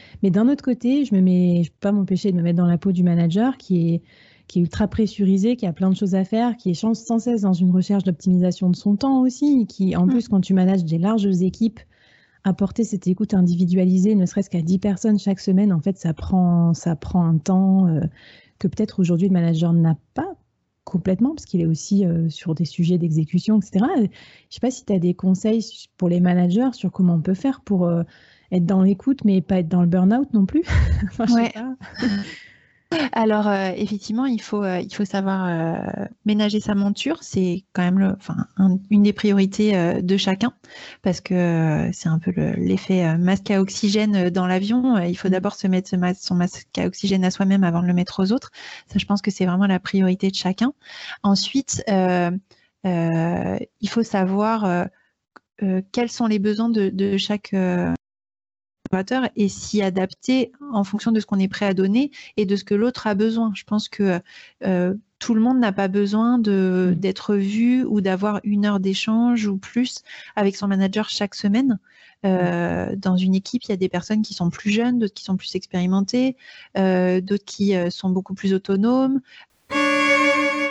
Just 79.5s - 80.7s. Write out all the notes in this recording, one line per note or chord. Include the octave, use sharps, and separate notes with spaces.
D4 C#5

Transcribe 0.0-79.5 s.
Mais d'un autre côté, je ne peux pas m'empêcher de me mettre dans la peau du manager qui est, qui est ultra pressurisé, qui a plein de choses à faire, qui est sans cesse dans une recherche d'optimisation de son temps aussi, qui, en mmh. plus, quand tu manages des larges équipes, apporter cette écoute individualisée, ne serait-ce qu'à 10 personnes chaque semaine, en fait, ça prend, ça prend un temps. Euh, que peut-être aujourd'hui le manager n'a pas complètement, parce qu'il est aussi euh, sur des sujets d'exécution, etc. Je ne sais pas si tu as des conseils pour les managers sur comment on peut faire pour euh, être dans l'écoute, mais pas être dans le burn-out non plus. Alors euh, effectivement, il faut, euh, il faut savoir euh, ménager sa monture. C'est quand même le, enfin, une des priorités de chacun parce que c'est un peu l'effet masque à oxygène dans l'avion. Il faut mm. d'abord se mettre son masque à oxygène à soi-même avant de le mettre aux autres. Ça, je pense que c'est vraiment la priorité de chacun. Ensuite, il faut savoir quels sont les besoins de, de chaque et s'y adapter en fonction de ce qu'on est prêt à donner et de ce que l'autre a besoin. Je pense que euh, tout le monde n'a pas besoin mm. d'être vu ou d'avoir une heure d'échange ou plus avec son manager chaque semaine. Euh, dans une équipe, il y a des personnes qui sont plus jeunes, d'autres qui sont plus expérimentées, euh, d'autres qui sont beaucoup plus autonomes,